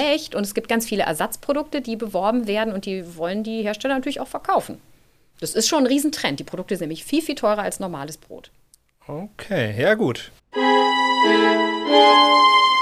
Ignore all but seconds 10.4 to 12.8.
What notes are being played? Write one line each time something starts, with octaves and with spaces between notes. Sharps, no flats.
C4 G#4 B5
A3 E4 G#4
D4 G#4 C6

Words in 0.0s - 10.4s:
schlecht. Und es gibt ganz viele Ersatzprodukte, die beworben werden und die wollen die Hersteller natürlich auch verkaufen. Das ist schon ein Riesentrend. Die Produkte sind nämlich viel, viel teurer als normales Brot. Okay, ja gut.